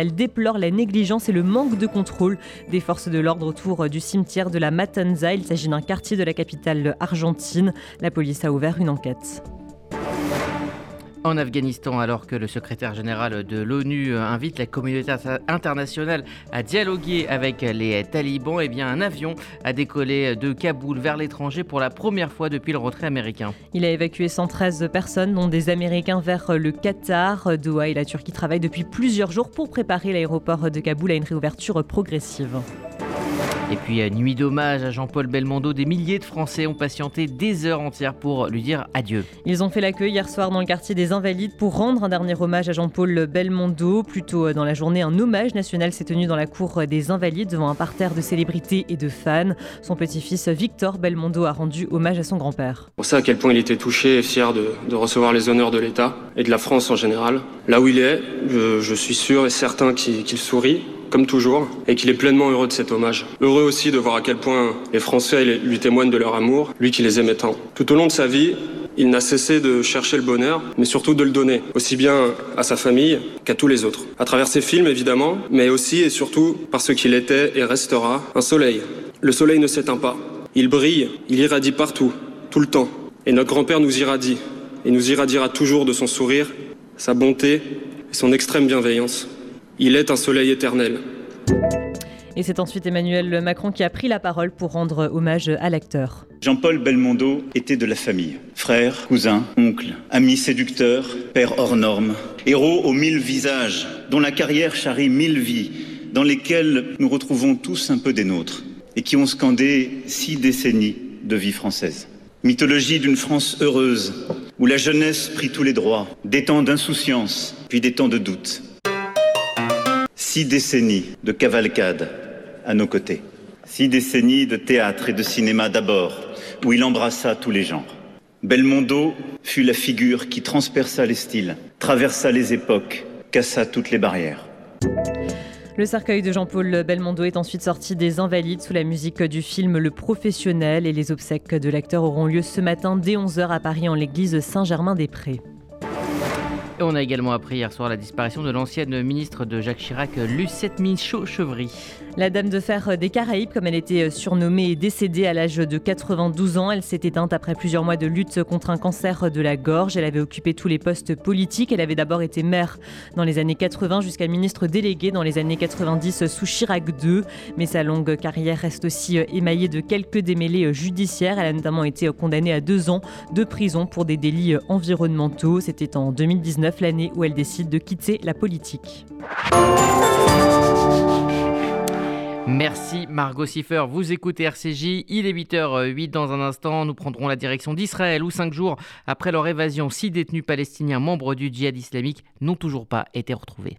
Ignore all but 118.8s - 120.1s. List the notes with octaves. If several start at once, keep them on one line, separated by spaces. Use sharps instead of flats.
G3
D#5
A#5
A#2
D5
C4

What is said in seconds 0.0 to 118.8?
Elle déplore la négligence et le manque de contrôle des forces de l'ordre autour du cimetière de la Matanza. Il s'agit d'un quartier de la capitale argentine. La police a ouvert une enquête en Afghanistan alors que le secrétaire général de l'ONU invite la communauté internationale à dialoguer avec les talibans, eh un avion a décollé de Kaboul vers l'étranger pour la première fois depuis le retrait américain. Il a évacué 113 personnes, dont des Américains, vers le Qatar. Doha et la Turquie travaillent depuis plusieurs jours pour préparer l'aéroport de Kaboul à une réouverture progressive. Et puis, euh, nuit d'hommage à Jean-Paul Belmondo, des milliers de Français ont patienté des heures entières pour lui dire adieu. Ils ont fait l'accueil hier soir dans le quartier des Invalides pour rendre un dernier hommage à Jean-Paul Belmondo. Plus tôt euh, dans la journée, un hommage national s'est tenu dans la cour des Invalides devant un parterre de célébrités et de fans. Son petit-fils Victor Belmondo a rendu hommage à son grand-père. On sait à quel point il était touché et fier de, recevoir les honneurs de l'État et de la France en général. Là où il est, je, suis sûr et certain qu'il sourit comme toujours, et qu'il est pleinement heureux de cet hommage. Heureux aussi de voir à quel point les Français lui témoignent de leur amour, lui qui les aimait tant. Tout au long de sa vie, il n'a cessé de chercher le bonheur, mais surtout de le donner, aussi bien à sa famille qu'à tous les autres. À travers ses films, évidemment, mais aussi et surtout parce qu'il était et restera un soleil. Le soleil ne s'éteint pas. Il brille, il irradie partout, tout le temps. Et notre grand-père nous irradie, et nous irradiera toujours de son sourire, sa bonté et son extrême bienveillance. Il est un soleil éternel. Et c'est ensuite Emmanuel Macron qui a pris la parole pour rendre hommage à l'acteur. Jean-Paul Belmondo était de la famille. Frère, cousin, oncle, ami séducteur, père hors norme. Héros aux mille visages, dont la carrière charrie mille vies, dans lesquelles nous retrouvons tous un peu des nôtres, et qui ont scandé six décennies de vie française. Mythologie d'une France heureuse, où la jeunesse prit tous les droits, des temps d'insouciance, puis des temps de doute